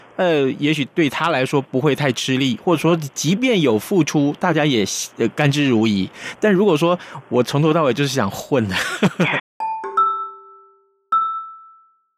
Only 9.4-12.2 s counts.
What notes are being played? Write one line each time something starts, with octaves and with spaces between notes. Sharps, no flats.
A5
G4
E6
E6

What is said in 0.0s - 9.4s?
呃，也许对他来说不会太吃力，或者说，即便有付出，大家也甘之如饴。但如果说我从头到尾就是想混的，